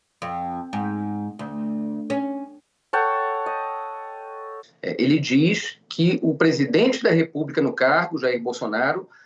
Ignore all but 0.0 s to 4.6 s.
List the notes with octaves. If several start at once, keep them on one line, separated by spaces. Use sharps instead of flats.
F2
G#2
D2
C#4
A4 C#5 F#5 G5
D#5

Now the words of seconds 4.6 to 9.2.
É, ele diz que o presidente da República no cargo, Jair Bolsonaro,